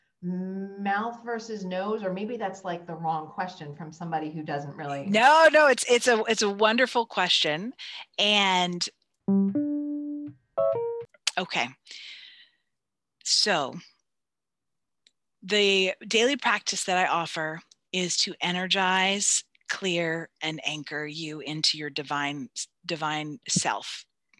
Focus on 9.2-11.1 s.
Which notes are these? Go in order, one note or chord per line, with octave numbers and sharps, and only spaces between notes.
G3
D4
C#5 E5
A#4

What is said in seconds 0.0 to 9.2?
mouth versus nose? Or maybe that's like the wrong question from somebody who doesn't really no no it's it's a it's a wonderful question. And